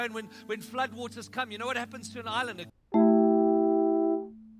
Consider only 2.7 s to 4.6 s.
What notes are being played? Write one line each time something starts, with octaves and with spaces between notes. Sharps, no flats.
A3 E4 G4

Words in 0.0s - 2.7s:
and when, when floodwaters come, you know what happens to an island? It,